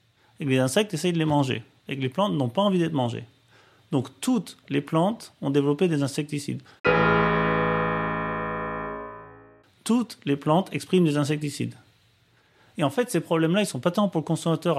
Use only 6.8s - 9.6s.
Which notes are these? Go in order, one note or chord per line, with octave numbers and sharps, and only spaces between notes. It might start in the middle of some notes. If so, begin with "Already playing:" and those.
A1 G#4 B4 F6 B6 D#7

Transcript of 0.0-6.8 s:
Et que les insectes essayent de les manger. Et que les plantes n'ont pas envie d'être mangées. Donc toutes les plantes ont développé des insecticides.